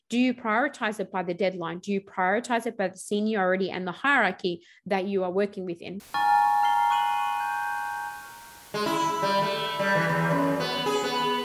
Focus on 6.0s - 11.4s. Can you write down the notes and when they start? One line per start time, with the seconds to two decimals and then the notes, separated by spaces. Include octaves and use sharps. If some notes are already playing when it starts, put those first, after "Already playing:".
6.14 G#5 A#5 C#6 F6 A6
6.63 A#5 F6 C7 G7
6.90 C#6 F#6 D#7 F#7
7.40 G6
8.74 G#3
8.86 E4
9.23 G3
9.42 A3
9.79 G3
9.95 E3
10.09 E2
10.31 F#2
10.60 B3
10.86 G#4
11.04 B3